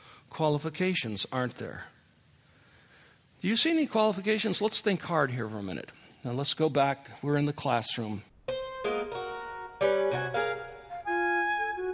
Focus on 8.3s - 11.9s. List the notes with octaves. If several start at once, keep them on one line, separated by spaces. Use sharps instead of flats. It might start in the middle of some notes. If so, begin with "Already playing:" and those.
C5
G#3 A#3 B3 F4
F#4 A#4
G3 C#4 B4
C3 F#4 G#5
G#4 A#4 F5
F5
F4 G#5
A4
F#4